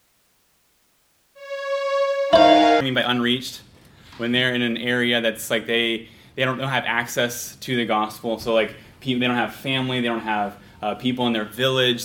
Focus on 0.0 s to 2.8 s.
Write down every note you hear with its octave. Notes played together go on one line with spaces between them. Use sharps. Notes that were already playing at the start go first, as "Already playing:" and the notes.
C#5
D#4 E4 A#4 C5 F5 F#5 G#5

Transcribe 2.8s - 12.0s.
mean by unreached when they're in an area that's like they they don't, don't have access to the gospel. So like people they don't have family, they don't have uh, people in their village,